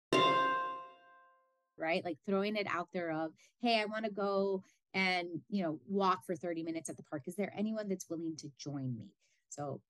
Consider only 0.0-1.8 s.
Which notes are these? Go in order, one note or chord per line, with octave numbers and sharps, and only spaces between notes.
C5 F5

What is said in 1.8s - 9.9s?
right? Like throwing it out there of, hey, I want to go and, you know, walk for 30 minutes at the park. Is there anyone that's willing to join me? So